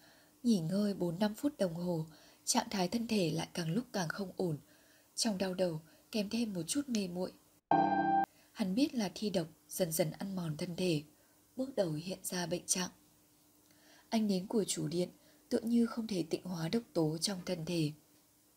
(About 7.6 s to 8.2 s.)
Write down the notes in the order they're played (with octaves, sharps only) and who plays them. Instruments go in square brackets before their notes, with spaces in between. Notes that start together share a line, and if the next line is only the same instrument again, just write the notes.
[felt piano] G2 E3 G5